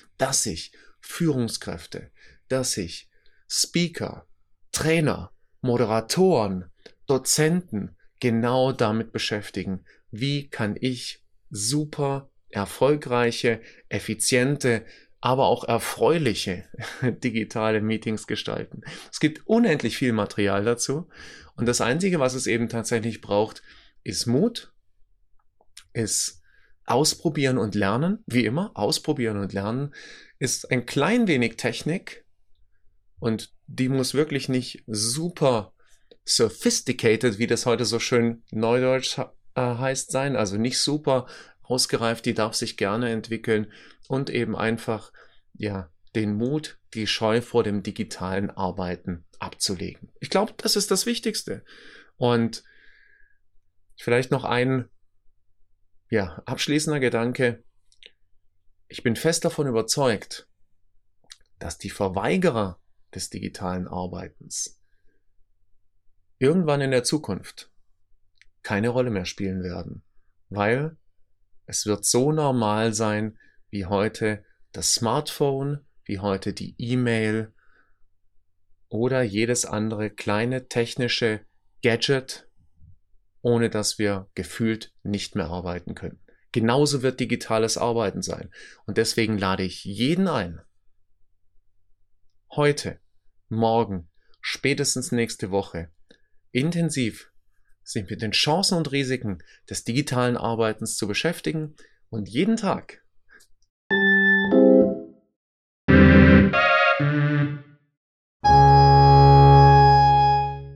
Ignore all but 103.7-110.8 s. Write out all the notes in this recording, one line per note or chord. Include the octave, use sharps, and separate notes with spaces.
G3 A5 A6
G3 G#3 C4 E4
E2 G2 D3 G3 C4
C#5 D#5 F5
D3
C#2 G#5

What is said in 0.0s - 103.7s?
dass sich Führungskräfte, dass sich Speaker, Trainer, Moderatoren, Dozenten genau damit beschäftigen, wie kann ich super erfolgreiche, effiziente, aber auch erfreuliche digitale Meetings gestalten. Es gibt unendlich viel Material dazu und das Einzige, was es eben tatsächlich braucht, ist Mut, ist ausprobieren und lernen, wie immer, ausprobieren und lernen, ist ein klein wenig Technik und die muss wirklich nicht super sophisticated, wie das heute so schön neudeutsch äh, heißt sein, also nicht super ausgereift, die darf sich gerne entwickeln und eben einfach, ja, den Mut, die Scheu vor dem digitalen Arbeiten abzulegen. Ich glaube, das ist das Wichtigste. Und vielleicht noch ein, ja, abschließender Gedanke. Ich bin fest davon überzeugt, dass die Verweigerer des digitalen Arbeitens irgendwann in der Zukunft keine Rolle mehr spielen werden, weil es wird so normal sein wie heute das Smartphone, wie heute die E-Mail oder jedes andere kleine technische Gadget, ohne dass wir gefühlt nicht mehr arbeiten können. Genauso wird digitales Arbeiten sein. Und deswegen lade ich jeden ein, heute, morgen, spätestens nächste Woche, intensiv sich mit den Chancen und Risiken des digitalen Arbeitens zu beschäftigen und jeden Tag